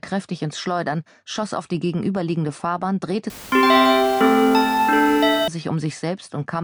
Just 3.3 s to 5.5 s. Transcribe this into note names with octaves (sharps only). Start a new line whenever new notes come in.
C4 G4 C6
G5
E5
G5
G5
A3 C4 A4
A5
D4 A4
E5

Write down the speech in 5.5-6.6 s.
sich um sich selbst und kam